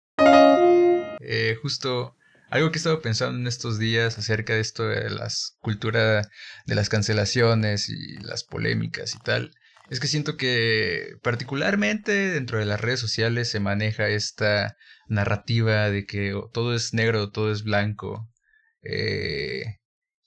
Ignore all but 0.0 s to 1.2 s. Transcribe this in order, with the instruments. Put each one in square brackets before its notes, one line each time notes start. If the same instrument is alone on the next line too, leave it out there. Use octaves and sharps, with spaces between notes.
[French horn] C#4 [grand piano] D#5
[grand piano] F5
D#5
[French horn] F4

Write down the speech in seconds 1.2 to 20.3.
Eh, justo algo que he estado pensando en estos días acerca de esto de las cultura de las cancelaciones y las polémicas y tal, es que siento que particularmente dentro de las redes sociales se maneja esta narrativa de que todo es negro, todo es blanco. Eh,